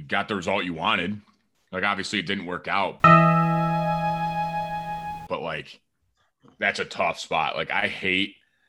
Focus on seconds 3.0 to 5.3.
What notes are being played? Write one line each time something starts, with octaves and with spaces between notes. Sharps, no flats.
E3 D#5 E5 G#5 E6